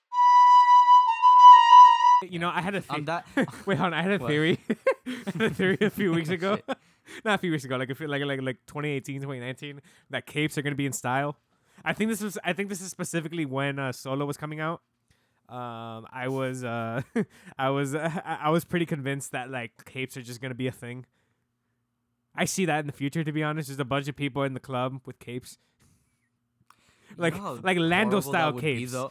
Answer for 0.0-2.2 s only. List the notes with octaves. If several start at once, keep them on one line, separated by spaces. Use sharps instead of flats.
B5
A#5
B5
B5
A#5
B5
A#5
B5